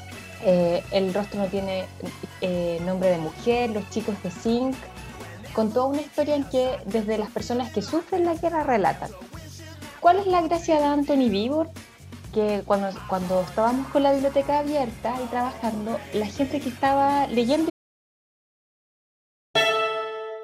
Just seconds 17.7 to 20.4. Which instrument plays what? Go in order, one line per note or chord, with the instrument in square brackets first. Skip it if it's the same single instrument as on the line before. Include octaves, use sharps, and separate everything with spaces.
[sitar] A4 E5